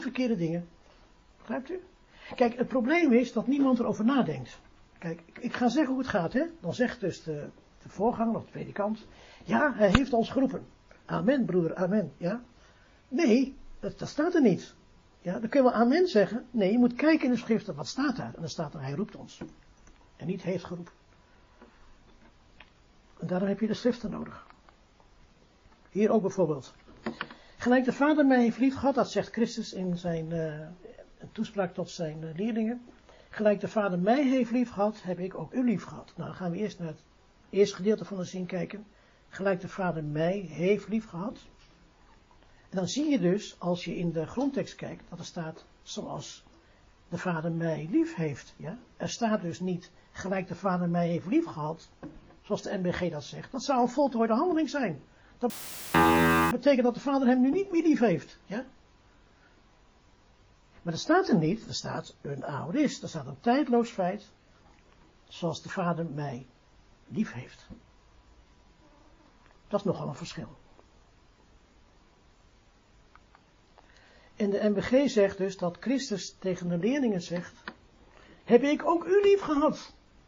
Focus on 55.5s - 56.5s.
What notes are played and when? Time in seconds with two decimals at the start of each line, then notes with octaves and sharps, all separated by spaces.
55.94 E2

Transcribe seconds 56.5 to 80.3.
betekent dat de Vader hem nu niet meer lief heeft. Ja? Maar dat staat er niet. Er staat een aorist. Er staat een tijdloos feit. Zoals de Vader mij lief heeft. Dat is nogal een verschil. En de MBG zegt dus dat Christus tegen de leerlingen zegt, heb ik ook u lief gehad?